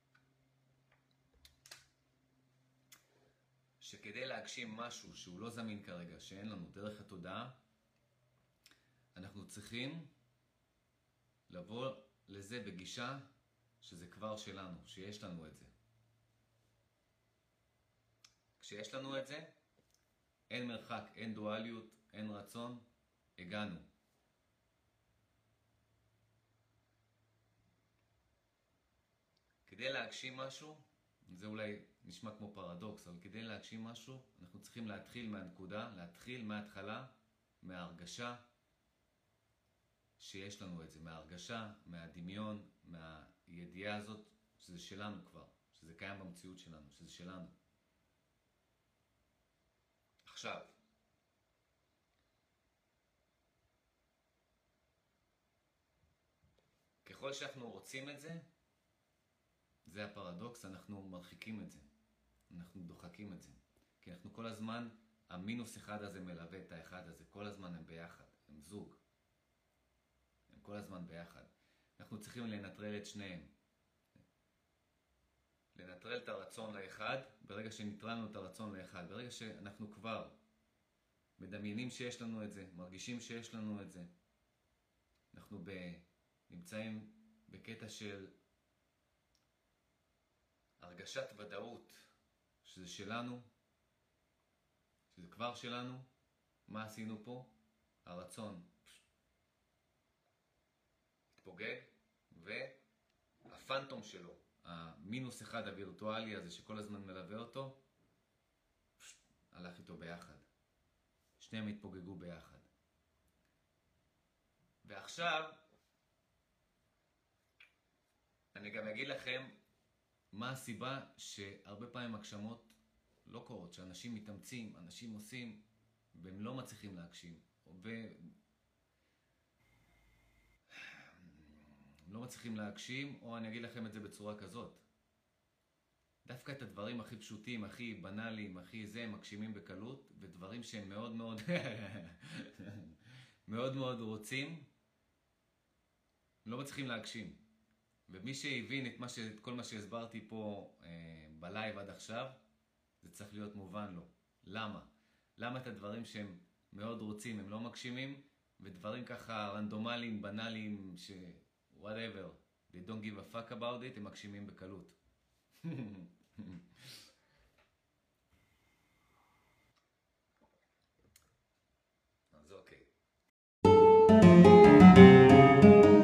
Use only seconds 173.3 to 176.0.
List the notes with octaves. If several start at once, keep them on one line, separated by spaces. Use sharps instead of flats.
A4
A3
F3
G#4
D2
F#3
C3
C#3
G#3
D#4